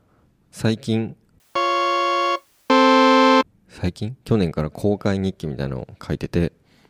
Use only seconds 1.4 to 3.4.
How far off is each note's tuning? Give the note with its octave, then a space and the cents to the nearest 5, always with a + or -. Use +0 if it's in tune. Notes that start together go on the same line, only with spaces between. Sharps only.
F4 +0 C#5 +0
C4 +0 A4 +5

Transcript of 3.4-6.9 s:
最近？去年から公開日記みたいなのを書いてて、